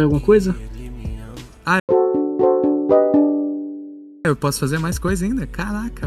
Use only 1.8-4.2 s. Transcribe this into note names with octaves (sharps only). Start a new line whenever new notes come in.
F#4 A4 C5
D4
F#4 A4 C5
D4
G4 B4 D#5
D4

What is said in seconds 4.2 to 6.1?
eu posso fazer mais coisa ainda? Caraca,